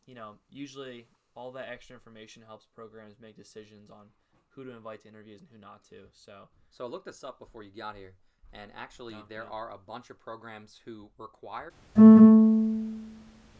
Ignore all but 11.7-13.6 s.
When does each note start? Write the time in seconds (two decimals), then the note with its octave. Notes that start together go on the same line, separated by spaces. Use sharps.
11.97 A3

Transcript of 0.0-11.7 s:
you know usually all that extra information helps programs make decisions on who to invite to interviews and who not to. So So I looked this up before you got here, and actually, Oh, there yeah. are a bunch of programs who require